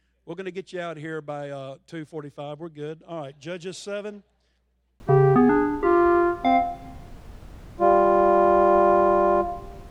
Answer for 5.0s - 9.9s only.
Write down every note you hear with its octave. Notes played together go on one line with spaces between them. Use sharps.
C#3 G4
B3 G#4
D4
F4 G4
C4 F5
G3 F4